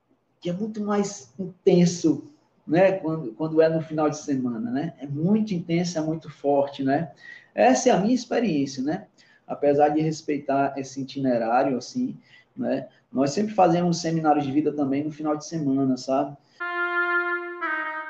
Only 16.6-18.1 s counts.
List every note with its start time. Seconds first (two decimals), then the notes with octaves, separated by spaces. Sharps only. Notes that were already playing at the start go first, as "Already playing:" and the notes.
Already playing: F4
17.62 E4
17.68 D#4
17.85 D#4